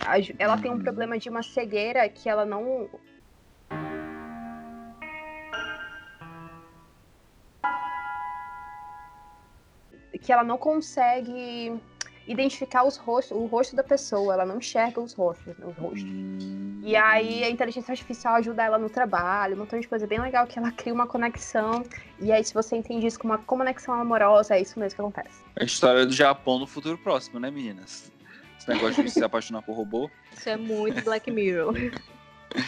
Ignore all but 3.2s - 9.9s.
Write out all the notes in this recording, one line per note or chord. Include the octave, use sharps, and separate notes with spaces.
D#2 D#3 A#3
D#4
F6 G6 F7
E3
G#5 B5 F6